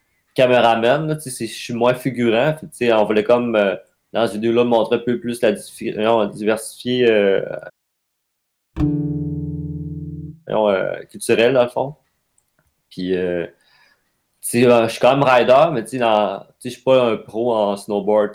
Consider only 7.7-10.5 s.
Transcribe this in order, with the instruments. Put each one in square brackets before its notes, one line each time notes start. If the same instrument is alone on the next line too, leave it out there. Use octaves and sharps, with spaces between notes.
[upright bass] E2 D3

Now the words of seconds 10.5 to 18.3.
culturelle, dans le fond. Puis, euh, je suis quand même rider, mais tu je suis pas un pro en snowboard.